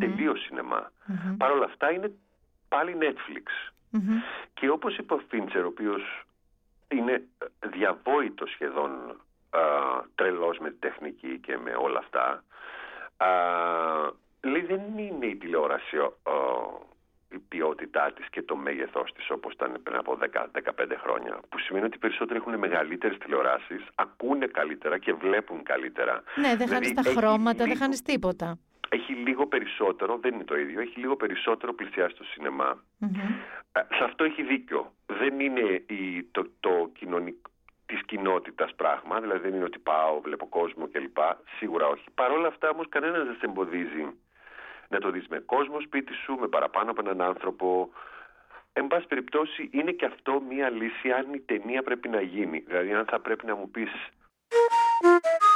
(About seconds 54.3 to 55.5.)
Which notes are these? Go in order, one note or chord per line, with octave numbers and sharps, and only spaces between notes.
A#4
A#5
F4
E5
D#6